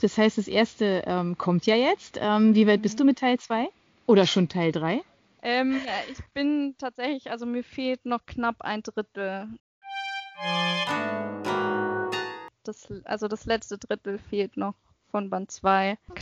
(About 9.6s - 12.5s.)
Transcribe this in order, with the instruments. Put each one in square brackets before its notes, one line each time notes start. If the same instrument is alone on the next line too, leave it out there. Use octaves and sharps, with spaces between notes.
[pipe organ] G5
[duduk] F3 [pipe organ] D5 G#5 C6
[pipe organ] G#2 [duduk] A3 [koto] B3 D4 F#4
[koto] A2 E3 A#3 [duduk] F#4
[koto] G#4 A5 A#5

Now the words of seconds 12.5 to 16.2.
Das, also das letzte Drittel fehlt noch von Band 2. Okay.